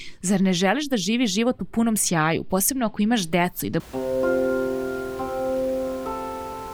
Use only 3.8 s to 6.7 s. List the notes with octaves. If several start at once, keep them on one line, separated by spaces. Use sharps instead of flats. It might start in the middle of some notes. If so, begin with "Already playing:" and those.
C3
F4
C4
A4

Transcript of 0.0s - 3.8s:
Zar ne želiš da živiš život u punom sjaju, posebno ako imaš decu i da